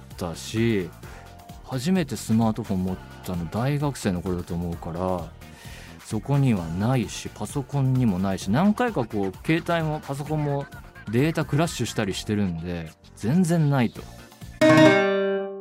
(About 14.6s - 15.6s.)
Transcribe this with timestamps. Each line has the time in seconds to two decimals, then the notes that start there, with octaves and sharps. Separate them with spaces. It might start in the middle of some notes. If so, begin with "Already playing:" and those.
14.61 D#4
14.69 D#3
14.77 D#4
14.85 G3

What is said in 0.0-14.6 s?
たし初めてスマートフォン持ったの大学生の頃だと思うからそこにはないしパソコンにもないし何回かこう携帯もパソコンもデータクラッシュしたりしてるんで全然ないと。